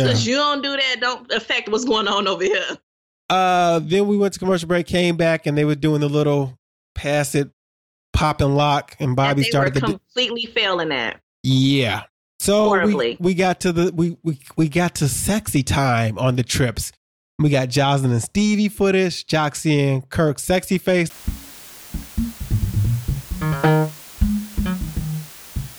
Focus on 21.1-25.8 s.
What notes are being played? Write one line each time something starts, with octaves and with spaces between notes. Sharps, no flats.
C#4
C#4
A#3
C#3
G#2
F#2
G#2
A#2
C#3
F#3
D#3
C#3
D#3
G#3
G#3
F#3
D#3
D#3
C#3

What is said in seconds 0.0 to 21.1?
because you don't do that, don't affect what's going on over here. Uh, then we went to commercial break, came back, and they were doing the little pass it, pop and lock, and Bobby they started were to do, completely failing that. yeah. So we, Horribly. we got to the we, we we got to sexy time on the trips. We got Joseline and Stevie footage, Joc seeing Kirk's sexy face.